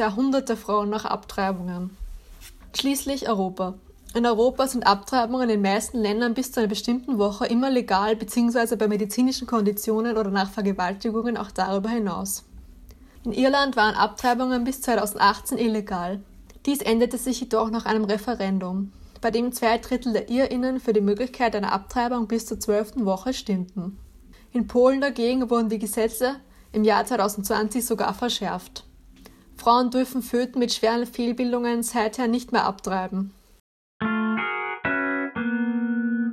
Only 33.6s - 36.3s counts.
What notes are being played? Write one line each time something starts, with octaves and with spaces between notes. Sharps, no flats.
A3 F4
F#4 G#4 A#4
C#4 F#4 B4 E5
A#3 B3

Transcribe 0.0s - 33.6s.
Jahr hunderte Frauen nach Abtreibungen. Schließlich Europa. In Europa sind Abtreibungen in den meisten Ländern bis zu einer bestimmten Woche immer legal bzw. bei medizinischen Konditionen oder nach Vergewaltigungen auch darüber hinaus. In Irland waren Abtreibungen bis 2018 illegal. Dies änderte sich jedoch nach einem Referendum, bei dem zwei Drittel der Irinnen für die Möglichkeit einer Abtreibung bis zur zwölften Woche stimmten. In Polen dagegen wurden die Gesetze im Jahr 2020 sogar verschärft. Frauen dürfen Föten mit schweren Fehlbildungen seither nicht mehr abtreiben.